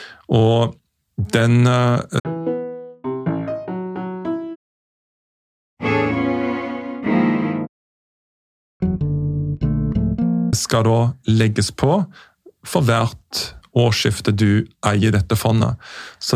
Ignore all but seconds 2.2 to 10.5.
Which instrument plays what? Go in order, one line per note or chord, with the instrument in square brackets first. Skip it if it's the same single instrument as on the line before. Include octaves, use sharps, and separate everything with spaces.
[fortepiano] E3
B3
C3
A1
D#5
F#3
F#3
E4
[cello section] E2 A2 D4 G#4 A4 C#5
B3 C#4 F4
G2 D#3 F3 G#3 A#3 E4
[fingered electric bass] F#1 E2 F#3
F#1 D3
A#1 D3 F3 A3
C2 G#2 F3 A3
F3 A#3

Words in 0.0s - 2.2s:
Og den eh,